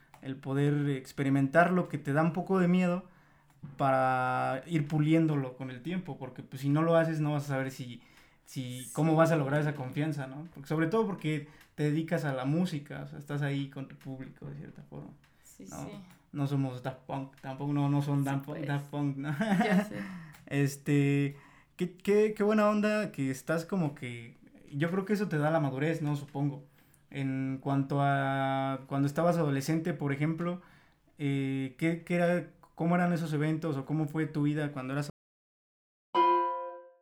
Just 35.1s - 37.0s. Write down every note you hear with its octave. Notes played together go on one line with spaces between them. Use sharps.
F4 C5 B5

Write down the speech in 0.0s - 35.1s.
el poder experimentar lo que te da un poco de miedo para ir puliéndolo con el tiempo, porque pues si no lo haces no vas a saber si si, cómo vas a lograr esa confianza, ¿no? Porque, sobre todo porque te dedicas a la música, o sea, estás ahí con tu público de cierta forma. Sí, ¿no? sí. No somos Daft Punk, tampoco no, no son Daft, pues. Punk, ¿no? Ya sé. este, qué, qué, qué buena onda que estás como que, yo creo que eso te da la madurez, ¿no? Supongo. En cuanto a cuando estabas adolescente, por ejemplo, eh, ¿qué, qué era, ¿cómo eran esos eventos o cómo fue tu vida cuando eras